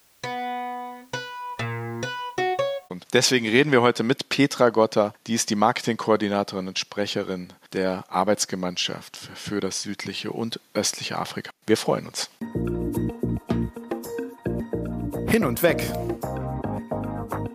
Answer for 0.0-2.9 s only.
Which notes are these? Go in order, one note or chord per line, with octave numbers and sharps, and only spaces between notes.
B3
B4
A#2
B4
F#4
C#5